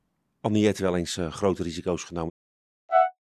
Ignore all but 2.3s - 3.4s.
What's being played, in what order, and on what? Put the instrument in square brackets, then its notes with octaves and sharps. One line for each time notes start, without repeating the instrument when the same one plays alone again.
[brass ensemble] E5 F#5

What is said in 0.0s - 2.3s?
Anniet wel eens eh, grote risico's genomen?